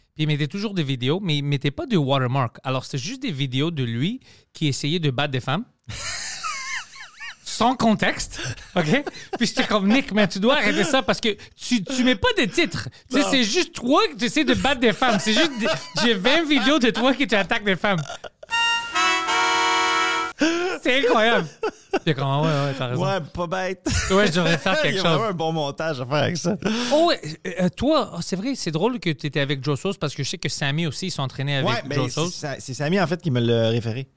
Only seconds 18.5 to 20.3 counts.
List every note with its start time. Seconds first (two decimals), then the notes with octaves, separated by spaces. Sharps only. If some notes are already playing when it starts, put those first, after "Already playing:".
18.52 A#5 F6
18.95 E4 F#4 E5
19.28 E4 F#4 A#4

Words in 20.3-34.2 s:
C'est incroyable. J'étais comme, ah ouais, ouais, t'as raison. Ouais, pas bête. Ouais, je devrais faire Il quelque y a chose. vraiment un bon montage à faire avec ça. Oh, ouais, euh, euh, toi, oh, c'est vrai, c'est drôle que tu étais avec Joe Sauce parce que je sais que Sammy aussi, ils sont entraînés avec Ouais, Joe mais c'est Sauce. Sa- c'est Samy en fait qui me l'a référé.